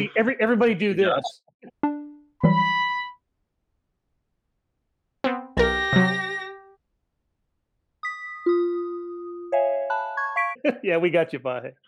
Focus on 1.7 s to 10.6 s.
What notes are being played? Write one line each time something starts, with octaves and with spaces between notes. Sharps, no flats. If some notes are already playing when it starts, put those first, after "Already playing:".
D4
E3 F#3 G3 B5
B3 C4
B1 G4 A#4 A#6
C3 F#3
D#6 B6
F4 D#6
C#5 E5 F5 G#5
A5 B5 F#6
C#6 G#6
F5 C#6 B6 D7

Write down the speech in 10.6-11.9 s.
yeah, we got you, by.